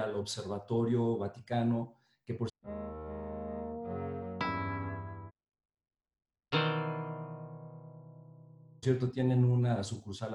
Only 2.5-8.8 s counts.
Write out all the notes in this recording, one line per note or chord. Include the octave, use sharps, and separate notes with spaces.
D#2 G#3 A#3
G#3
F#2 C#3 F#3
E2 G2 C#4 E4
B2 D#3 E3 C5 D5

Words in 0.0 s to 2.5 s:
al Observatorio Vaticano, que por